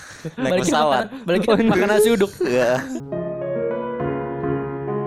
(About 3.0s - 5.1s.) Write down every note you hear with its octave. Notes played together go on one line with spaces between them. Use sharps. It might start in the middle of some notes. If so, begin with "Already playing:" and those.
Already playing: C#3
F3 D#5
C#5
A#3
B4
C#3 F4
C#3 F4
G#3 F#4